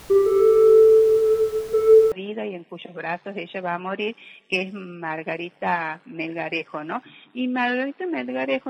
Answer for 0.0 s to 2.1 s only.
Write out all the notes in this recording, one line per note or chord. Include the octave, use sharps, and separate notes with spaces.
G4
A4
A4